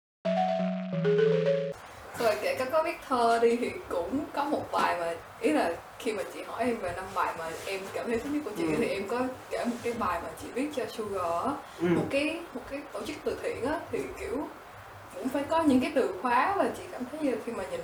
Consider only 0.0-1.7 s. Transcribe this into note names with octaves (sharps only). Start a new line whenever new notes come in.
F#3 E5
F#5
E5
F#3
E3
G#4
A4
E3
C5
C#5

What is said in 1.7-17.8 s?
rồi kể cả có viết thơ đi thì cũng có một bài mà ý là khi mà chị hỏi em về năm bài mà em cảm thấy thích nhất của chị Ừ. thì em có kể một cái bài mà chị viết cho Sugar á ừ. một cái một cái tổ chức từ thiện á thì kiểu cũng phải có những cái từ khóa và chị cảm thấy như khi mà nhìn